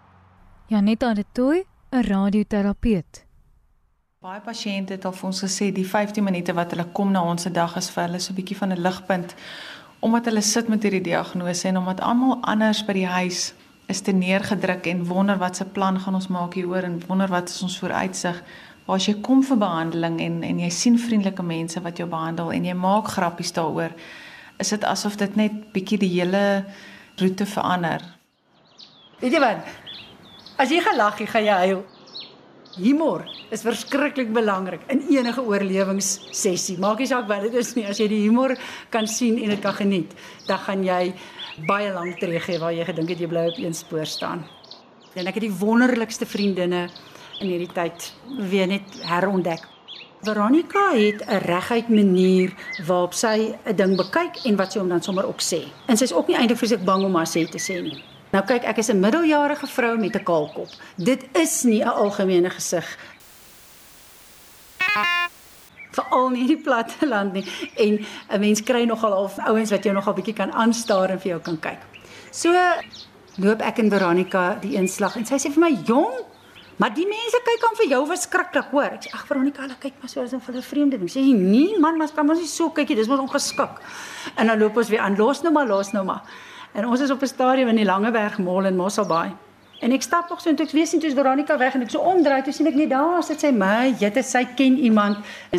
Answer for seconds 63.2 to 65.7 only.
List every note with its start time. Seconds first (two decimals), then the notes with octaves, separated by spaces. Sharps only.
64.81 F#4
64.88 G#4
64.96 G#3
65.03 F4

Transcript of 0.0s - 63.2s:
Janetta de Tooi, 'n radioterapeut. Baie pasiënte het al vir ons gesê die 15 minute wat hulle kom na ons se dag is vir hulle so 'n bietjie van 'n ligpunt omdat hulle sit met hierdie diagnose en omdat almal anders by die huis is te neergedruk en wonder wat se plan gaan ons maak hieroor en wonder wat is ons vooruitsig. Maar as jy kom vir behandeling en en jy sien vriendelike mense wat jou behandel en jy maak grappies daaroor, is dit asof dit net bietjie die hele roete verander. Weet jy wat? As jy gelag het, gaan jy huil. Humor is verskriklik belangrik in enige oorlewingssessie. Maak nie saak wat dit is nie, as jy die humor kan sien en dit kan geniet, dan gaan jy baie lank tree gee waar jy gedink het jy bly op een spoor staan. En ek het die wonderlikste vriendinne in hierdie tyd weer net herontdek. Veronica het 'n reguit manier waarop sy 'n ding bekyk en wat sy hom dan sommer ook sê. En sy's ook nie eintlik sy bang om haar sê te sê nie. Nou kyk, ek is 'n middeljarige vrou met 'n kaalkop. Dit is nie 'n algemene gesig